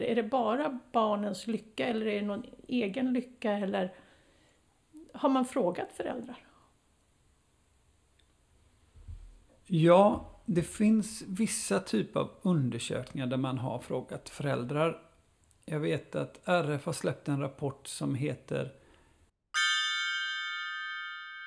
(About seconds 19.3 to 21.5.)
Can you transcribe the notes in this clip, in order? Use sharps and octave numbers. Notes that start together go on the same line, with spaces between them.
D#6 F6 G6 A6 C#7 G7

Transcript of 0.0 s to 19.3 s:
Är det bara barnens lycka eller är det någon egen lycka? Eller har man frågat föräldrar? Ja, det finns vissa typer av undersökningar där man har frågat föräldrar. Jag vet att RF har släppt en rapport som heter